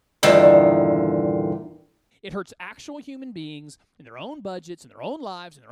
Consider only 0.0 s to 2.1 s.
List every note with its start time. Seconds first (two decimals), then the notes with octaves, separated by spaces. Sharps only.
0.23 E2 G2 A#2 D3 D#3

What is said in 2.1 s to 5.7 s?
It hurts actual human beings in their own budgets, in their own lives, in their